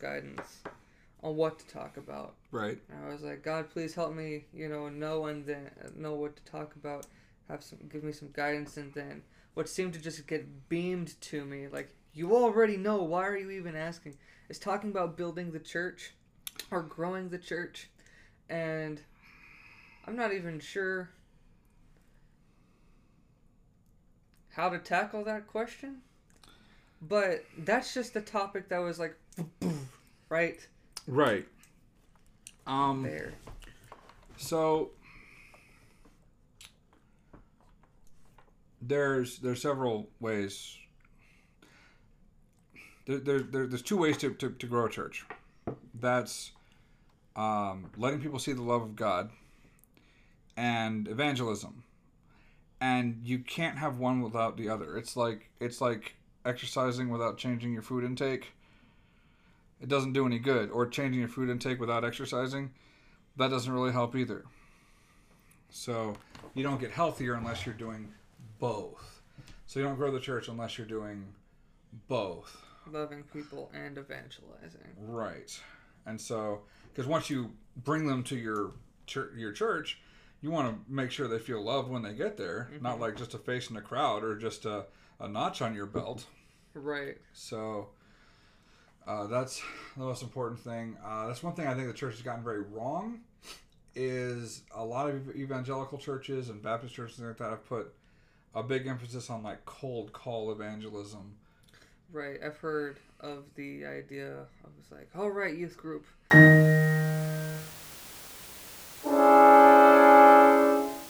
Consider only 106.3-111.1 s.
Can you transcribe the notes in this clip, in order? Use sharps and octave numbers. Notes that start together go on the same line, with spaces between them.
D#3 A#6
C#4 D4 E4 G#4 A4 C5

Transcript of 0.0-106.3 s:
guidance on what to talk about. Right. And I was like, God, please help me, you know, know and then know what to talk about. Have some, give me some guidance, and then what seemed to just get beamed to me, like you already know. Why are you even asking? It's talking about building the church, or growing the church, and I'm not even sure how to tackle that question. But that's just a topic that was like, right Right. Um, there. So there's there's several ways. There, there, there, there's two ways to, to, to grow a church. That's um, letting people see the love of God and evangelism. And you can't have one without the other. It's like it's like exercising without changing your food intake. It doesn't do any good. Or changing your food intake without exercising that doesn't really help either. So you don't get healthier unless you're doing both. So you don't grow the church unless you're doing both. Loving people and evangelizing. Right. And so because once you bring them to your church, your church, you want to make sure they feel loved when they get there, not like just a face in the crowd or just a, a notch on your belt. Right. So uh, that's the most important thing. Uh, that's one thing I think the church has gotten very wrong. Is a lot of evangelical churches and Baptist churches like that have put a big emphasis on like cold call evangelism. Right. I've heard of the idea I was like, all right, youth group,